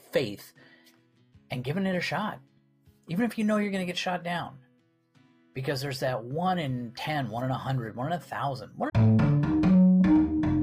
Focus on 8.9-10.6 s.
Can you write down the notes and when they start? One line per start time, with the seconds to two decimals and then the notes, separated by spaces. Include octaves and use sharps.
8.95 A2
9.19 D3
9.43 D#2
9.63 F#3
10.04 D#4
10.15 D#2
10.43 F1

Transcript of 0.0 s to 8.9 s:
faith, and giving it a shot, even if you know you're going to get shot down. Because there's that one in 10, one in a hundred, one in a thousand, one